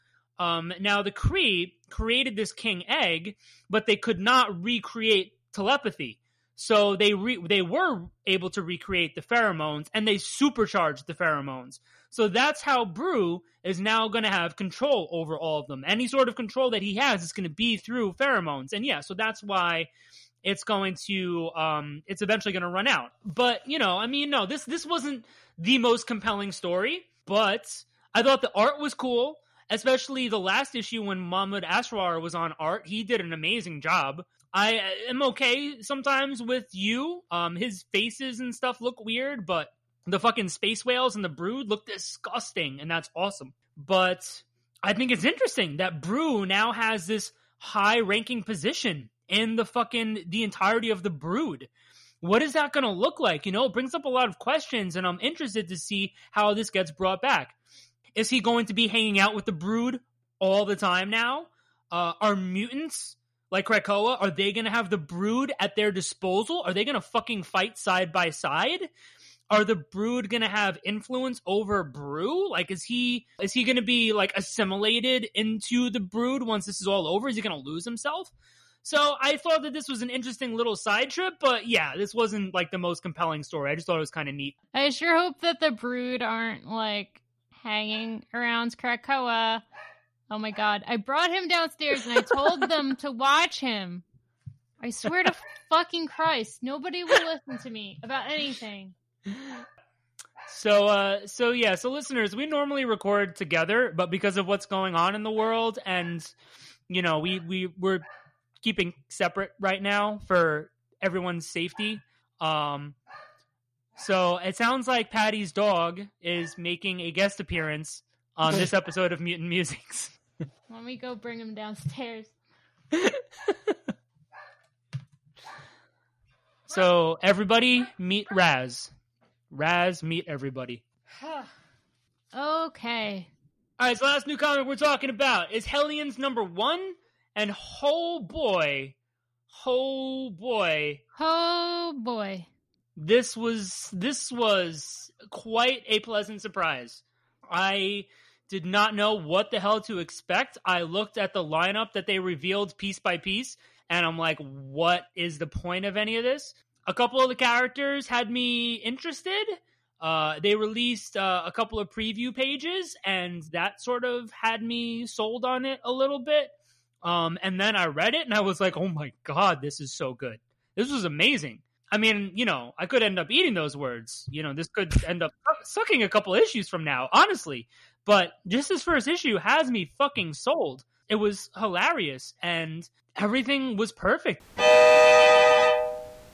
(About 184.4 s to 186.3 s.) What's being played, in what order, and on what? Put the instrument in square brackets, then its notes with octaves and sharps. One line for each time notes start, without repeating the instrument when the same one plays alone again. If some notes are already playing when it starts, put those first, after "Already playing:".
[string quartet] B4 D#5 G5 A5